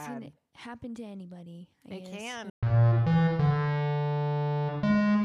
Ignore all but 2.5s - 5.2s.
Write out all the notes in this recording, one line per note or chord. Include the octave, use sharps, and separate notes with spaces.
A#2
E3
D3
G#3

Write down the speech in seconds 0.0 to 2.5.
It sad. can happen to anybody. I It guess, can.